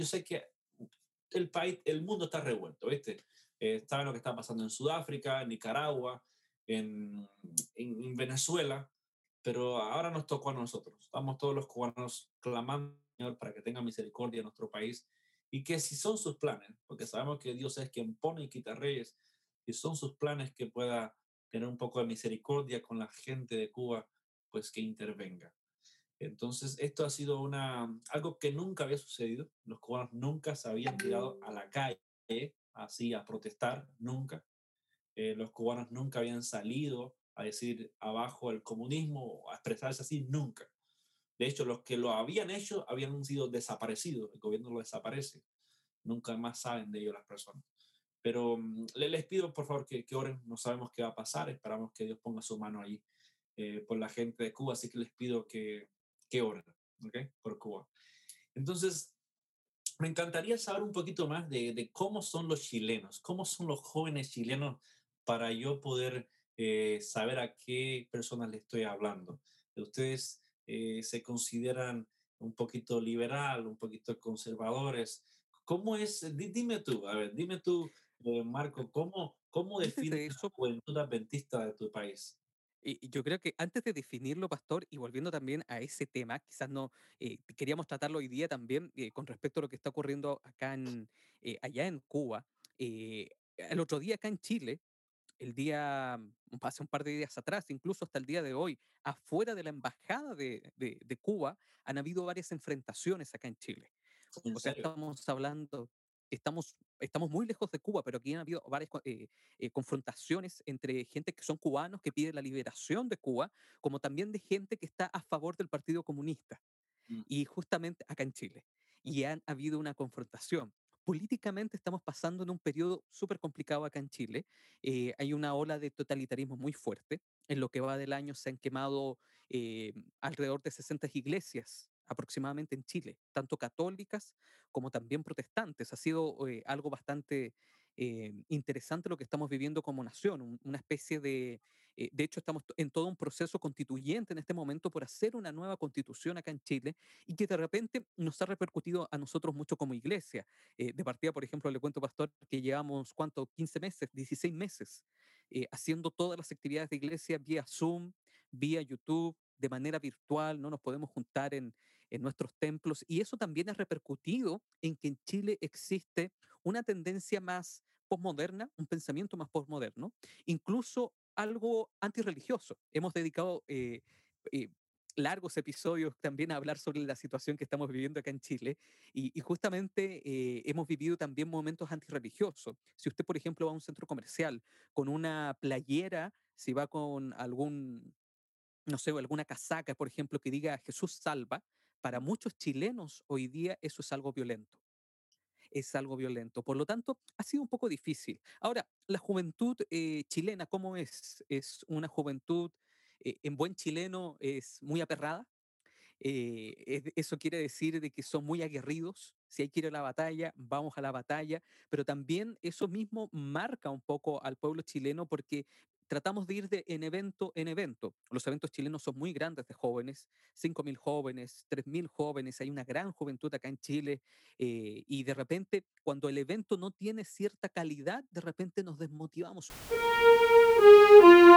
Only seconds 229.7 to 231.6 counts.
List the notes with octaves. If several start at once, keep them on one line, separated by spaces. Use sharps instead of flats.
A#4
G#4
F4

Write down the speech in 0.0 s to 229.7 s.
Yo sé que el país, el mundo está revuelto, ¿viste? Eh, saben lo que está pasando en Sudáfrica, en Nicaragua, en Venezuela pero ahora nos tocó a nosotros. Estamos todos los cubanos clamando, Señor, para que tenga misericordia en nuestro país y que si son sus planes, porque sabemos que Dios es quien pone y quita reyes, si son sus planes que pueda tener un poco de misericordia con la gente de Cuba, pues que intervenga. Entonces, esto ha sido una, algo que nunca había sucedido. Los cubanos nunca se habían tirado a la calle así a protestar, nunca. Eh, los cubanos nunca habían salido a decir abajo el comunismo, a expresarse así, nunca. De hecho, los que lo habían hecho habían sido desaparecidos, el gobierno lo desaparece, nunca más saben de ello las personas. Pero mm, les pido por favor que, que, oren, no sabemos qué va a pasar, esperamos que Dios ponga su mano ahí eh, por la gente de Cuba, así que les pido que, que oren, ¿ok? Por Cuba. Entonces, me encantaría saber un poquito más de, de, cómo son los chilenos, cómo son los jóvenes chilenos para yo poder eh, saber a qué personas le estoy hablando. Ustedes eh, se consideran un poquito liberal, un poquito conservadores. ¿Cómo es? Dime tú, a ver, dime tú, eh, Marco, ¿cómo, cómo defines la juventud adventista de tu país? Y yo creo que antes de definirlo, Pastor, y volviendo también a ese tema, quizás no queríamos tratarlo hoy día también con respecto a lo que está ocurriendo acá en, allá en Cuba. el otro día acá en Chile el día, mm, hace un par de días atrás, incluso hasta el día de hoy, afuera de la embajada de, Cuba, han habido varias enfrentaciones acá en Chile. o sea, estamos hablando, estamos, estamos muy lejos de Cuba, pero aquí han habido varias eh, eh, confrontaciones entre gente que son cubanos que piden la liberación de Cuba, como también de gente que está a favor del Partido Comunista. Mm. Y justamente acá en Chile. Y han habido una confrontación políticamente estamos pasando en un periodo súper complicado acá en Chile. Eh, hay una ola de totalitarismo muy fuerte. En lo que va del año se han quemado eh, alrededor de 60 iglesias aproximadamente en Chile, tanto católicas como también protestantes. Ha sido eh, algo bastante eh, interesante lo que estamos viviendo como nación, una especie de, eh, de hecho estamos en todo un proceso constituyente en este momento por hacer una nueva constitución acá en Chile y que de repente nos ha repercutido a nosotros mucho como iglesia. Eh, de partida, por ejemplo, le cuento, pastor, que llevamos, ¿cuánto? 15 meses, 16 meses, haciendo todas las actividades de iglesia vía Zoom, vía YouTube, de manera virtual, no nos podemos juntar en, en, nuestros templos. Y eso también ha repercutido en que en Chile existe una tendencia más postmoderna, un pensamiento más postmoderno, incluso algo antirreligioso. Hemos dedicado eh, eh, largos episodios también a hablar sobre la situación que estamos viviendo acá en Chile y, justamente eh, hemos vivido también momentos antirreligiosos. Si usted, por ejemplo, va a un centro comercial con una playera, si va con algún, no sé, alguna casaca, por ejemplo, que diga Jesús salva, para muchos chilenos hoy día eso es algo violento es algo violento. Por lo tanto, ha sido un poco difícil. Ahora, la juventud eh, chilena, ¿cómo es? Es una juventud, eh, en buen chileno, es muy aperrada. Eh, eso quiere decir de que son muy aguerridos. Si hay que ir a la batalla, vamos a la batalla. Pero también eso mismo marca un poco al pueblo chileno porque tratamos de ir de en evento en evento. Los eventos chilenos son muy grandes de jóvenes, 5.000 jóvenes, 3.000 jóvenes, hay una gran juventud acá en Chile eh, y de repente cuando el evento no tiene cierta calidad, de repente nos desmotivamos